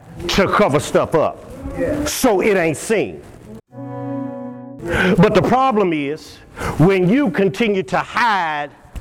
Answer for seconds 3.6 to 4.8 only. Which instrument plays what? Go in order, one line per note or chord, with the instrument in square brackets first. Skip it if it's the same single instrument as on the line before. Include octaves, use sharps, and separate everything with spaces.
[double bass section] B2 B3 C#4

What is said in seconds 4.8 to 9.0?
But the problem is when you continue to hide